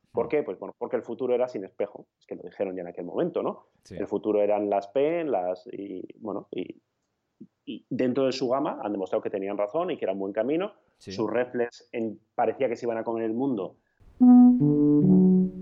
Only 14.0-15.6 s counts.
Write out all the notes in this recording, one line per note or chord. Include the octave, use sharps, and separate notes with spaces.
B3
D3
F#3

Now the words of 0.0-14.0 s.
¿Por qué? Pues bueno, porque el futuro era sin espejo, es que lo dijeron ya en aquel momento, ¿no? El futuro eran las P, las y bueno, y, dentro de su gama han demostrado que tenían razón y que era un buen camino. Sus reflex en, parecía que se iban a comer el mundo